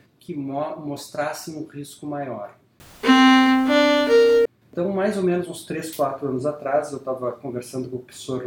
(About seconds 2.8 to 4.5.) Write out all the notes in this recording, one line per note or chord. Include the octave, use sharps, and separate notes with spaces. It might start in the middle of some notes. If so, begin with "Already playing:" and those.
C4
D4
A#4